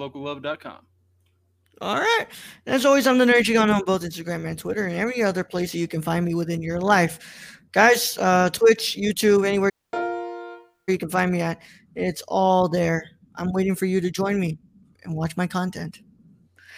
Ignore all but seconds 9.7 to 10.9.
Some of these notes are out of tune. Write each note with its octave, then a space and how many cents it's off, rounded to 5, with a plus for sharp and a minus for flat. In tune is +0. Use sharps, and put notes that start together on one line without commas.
F4 +0 A#4 +0